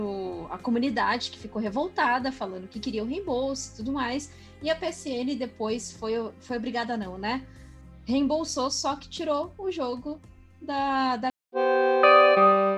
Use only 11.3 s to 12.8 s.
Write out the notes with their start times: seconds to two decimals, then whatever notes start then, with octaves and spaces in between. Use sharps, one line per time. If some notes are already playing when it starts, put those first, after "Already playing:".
11.55 B3 G4 C5
12.03 D5 D#6
12.37 G3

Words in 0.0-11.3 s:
o, a comunidade que ficou revoltada, falando que queria o reembolso e tudo mais. E a PSN depois foi, foi obrigada não, né? Reembolsou, só que tirou o jogo da, da,